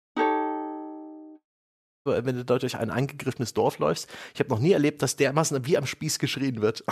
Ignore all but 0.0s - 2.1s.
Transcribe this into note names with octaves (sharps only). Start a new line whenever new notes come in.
D#4 G4 A4 C#5